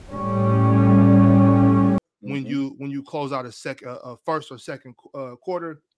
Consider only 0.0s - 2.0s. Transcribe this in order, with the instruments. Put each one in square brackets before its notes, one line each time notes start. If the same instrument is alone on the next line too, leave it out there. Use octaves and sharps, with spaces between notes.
[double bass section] A2 G3 C#4